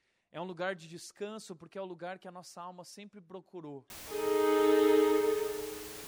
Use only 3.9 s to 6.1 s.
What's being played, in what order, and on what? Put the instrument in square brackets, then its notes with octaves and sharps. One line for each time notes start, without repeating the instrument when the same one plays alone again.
[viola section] D#4 A4 [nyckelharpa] G#4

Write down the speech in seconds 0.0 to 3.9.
É um lugar de descanso porque é o lugar que a nossa alma sempre procurou,